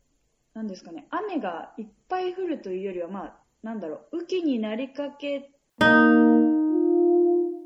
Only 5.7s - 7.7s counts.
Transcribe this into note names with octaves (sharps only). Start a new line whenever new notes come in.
A#3 D#4
F4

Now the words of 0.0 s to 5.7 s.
なんですかね、雨がいっぱい降るというよりは、まあ、なんだろう、雨季になりかけ